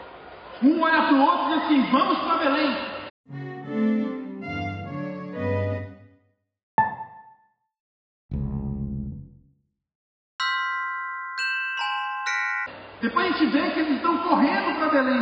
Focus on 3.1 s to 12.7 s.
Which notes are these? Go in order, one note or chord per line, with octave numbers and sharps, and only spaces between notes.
C#3 A#3 F#4
A3 C4 D4 A4
G3
E2 G2 D3 F5
D3 F#3 D4 C#5
G2 C#3 B3 B4 D#5
A5
F1 C#2
C6 E6 F6 G6 B6
G6 E7 F#7
G#5 A#5 C6
F6 F#6 A#6 B6 C#7 D7